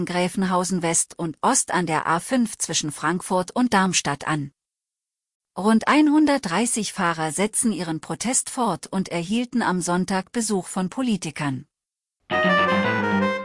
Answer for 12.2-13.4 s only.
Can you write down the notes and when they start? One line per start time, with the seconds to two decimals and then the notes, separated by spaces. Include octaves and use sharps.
12.31 F#2 D#5
12.44 F#2
12.49 D5
12.59 F#2
12.68 G2 C5
12.84 A2 B4
12.99 G#2 A#4
13.11 G2
13.21 C5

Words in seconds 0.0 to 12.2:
Gräfenhausen West und Ost an der A5 zwischen Frankfurt und Darmstadt an. Rund 130 Fahrer setzen ihren Protest fort und erhielten am Sonntag Besuch von Politikern.